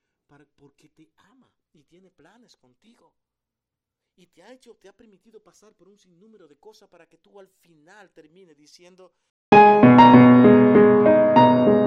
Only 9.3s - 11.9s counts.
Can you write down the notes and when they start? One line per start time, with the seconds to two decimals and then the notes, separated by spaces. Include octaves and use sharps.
9.52 G#3 G#5
9.83 B2
9.98 A#5
10.14 B2
10.44 G#3
10.75 G#3
11.06 D#4
11.36 B2 A#5
11.67 G#3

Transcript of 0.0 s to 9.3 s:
para, porque te ama y tiene planes contigo. Y te ha hecho, te ha permitido pasar por un sinnúmero de cosas para que tú al final termines diciendo,